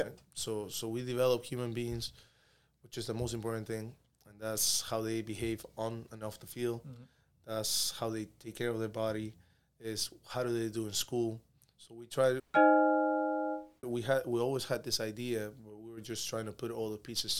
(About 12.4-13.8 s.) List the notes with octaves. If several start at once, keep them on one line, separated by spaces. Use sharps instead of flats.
D#4 C5 D#5 G#5 F6